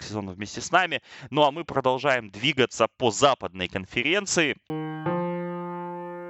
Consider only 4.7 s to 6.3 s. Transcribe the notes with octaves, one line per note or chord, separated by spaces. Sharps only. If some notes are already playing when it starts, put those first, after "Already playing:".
Already playing: D#3
F3